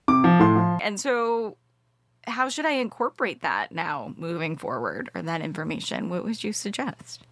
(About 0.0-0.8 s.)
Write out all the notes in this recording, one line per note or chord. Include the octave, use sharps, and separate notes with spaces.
C3 D6
F3
A2 C6
F3